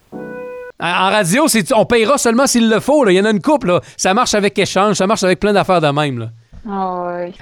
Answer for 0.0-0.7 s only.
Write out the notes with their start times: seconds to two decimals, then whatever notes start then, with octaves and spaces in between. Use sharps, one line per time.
0.12 D#3 F#3 A3 C#4 F#4 B4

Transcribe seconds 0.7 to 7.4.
En radio, on payera seulement s'il le faut. là. Il y en a une coupe. Là. Ça marche avec échange, ça marche avec plein d'affaires de même. Là. Ah ouais.